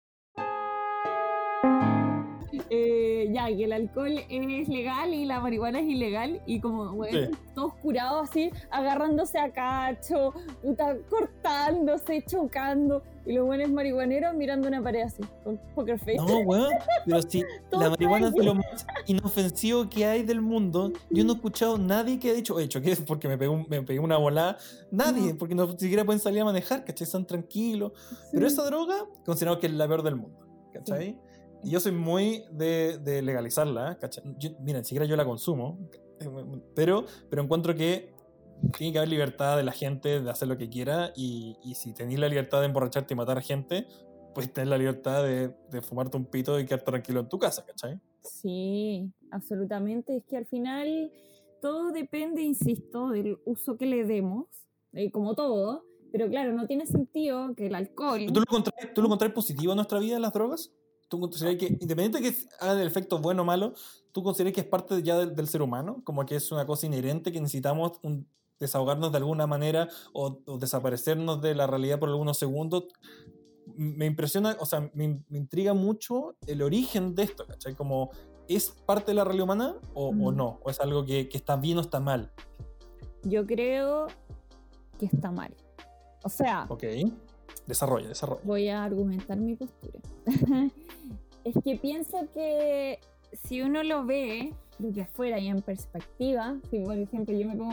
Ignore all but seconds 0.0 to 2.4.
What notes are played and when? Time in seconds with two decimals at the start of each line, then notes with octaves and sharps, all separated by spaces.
0.38 G#4 C5 A5
1.05 G4 A4 E5
1.64 C4
1.80 A2 D#3 D4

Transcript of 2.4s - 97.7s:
eh, ya, que el alcohol es legal y la marihuana es ilegal. Y como, bueno, Sí. todos curados así, agarrándose a cacho, puta, cortándose, chocando. Y los buenos marihuaneros mirando una pared así, con poker face. No, weón, pero si la marihuana es lo más inofensivo que hay del mundo, yo no he escuchado a nadie que ha dicho, oye, choqué porque me un- me pegué una volada. Nadie, No. porque no siquiera pueden salir a manejar, ¿cachai? Están tranquilos. Pero esa droga, considerado que es la peor del mundo, ¿cachai? Y yo soy muy de, de legalizarla, ¿cachai? Yo- mira, ni siquiera yo la consumo, pero, pero encuentro que tiene que haber libertad de la gente de hacer lo que quiera y, y si tenéis la libertad de emborracharte y matar a gente, pues tenés la libertad de, de fumarte un pito y quedarte tranquilo en tu casa, ¿cachai? Sí, absolutamente. Es que al final todo depende, insisto, del uso que le demos, eh, como todo, pero claro, no tiene sentido que el alcohol... ¿Tú lo encontrás, ¿tú lo encontrás positivo en nuestra vida, las drogas? ¿Tú consideras que, independiente de que hagan el efecto bueno o malo, ¿tú consideras que es parte ya del, del ser humano? Como que es una cosa inherente que necesitamos un- desahogarnos de alguna manera o, o desaparecernos de la realidad por algunos segundos. Me impresiona, o sea, me, me intriga mucho el origen de esto, ¿cachai? Como, ¿es parte de la realidad humana o, o Mm. no? ¿O es algo que, que está bien o está mal? Yo creo que está mal. O sea, Ok. Desarrolla, desarrolla. voy a argumentar mi postura. es que pienso que si uno lo ve desde afuera y en perspectiva, si por ejemplo yo me pongo